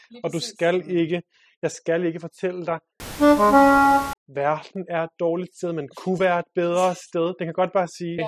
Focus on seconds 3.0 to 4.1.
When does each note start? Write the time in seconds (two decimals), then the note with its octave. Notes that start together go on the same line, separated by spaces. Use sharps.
3.21 D4
3.38 G#3
3.52 C#4